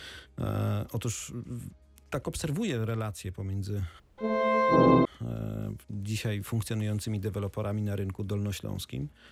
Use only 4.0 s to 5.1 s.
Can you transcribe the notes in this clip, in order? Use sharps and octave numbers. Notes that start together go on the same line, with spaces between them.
A3 C5
B1 F2 C3 E3